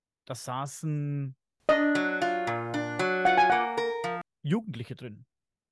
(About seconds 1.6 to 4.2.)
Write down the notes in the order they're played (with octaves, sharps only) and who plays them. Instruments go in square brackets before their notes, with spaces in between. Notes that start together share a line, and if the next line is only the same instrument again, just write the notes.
[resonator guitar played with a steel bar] D4 [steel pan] D#5
[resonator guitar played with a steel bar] F#3
F4
A#2
D4
F#3
[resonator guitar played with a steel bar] F4 [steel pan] F#5
[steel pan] G#5
[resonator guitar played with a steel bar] A#3 [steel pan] F#5
[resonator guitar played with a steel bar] A#4
F3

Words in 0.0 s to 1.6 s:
Das saßen